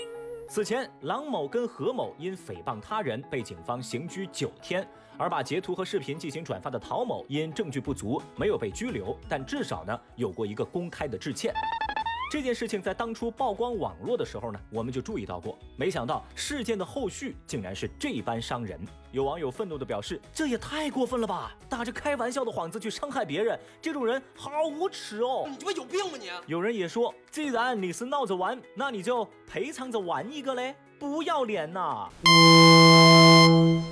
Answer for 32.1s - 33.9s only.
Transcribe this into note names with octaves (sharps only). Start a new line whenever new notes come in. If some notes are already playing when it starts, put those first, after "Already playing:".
E3 C6